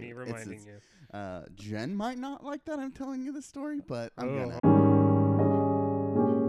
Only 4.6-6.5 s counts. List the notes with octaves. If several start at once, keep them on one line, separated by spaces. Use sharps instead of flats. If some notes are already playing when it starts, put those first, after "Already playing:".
G#2 D#3 G3 C#4
G3 C#4 G#4 D#5
A#2 G#3 C#4 G4